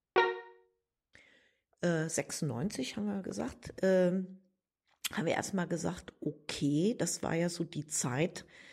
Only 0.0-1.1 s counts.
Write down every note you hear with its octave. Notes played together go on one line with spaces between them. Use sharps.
F#4 A#4 A#6